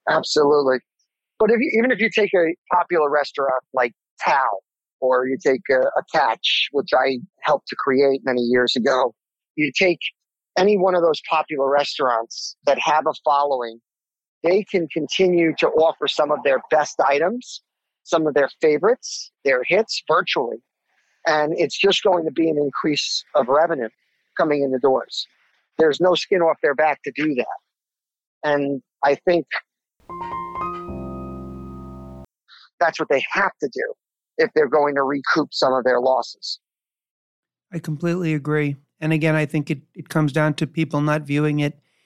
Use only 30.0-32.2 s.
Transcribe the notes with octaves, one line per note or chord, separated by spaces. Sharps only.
F3 C6
A#5
F3 C6
C6
F3 D#6
C2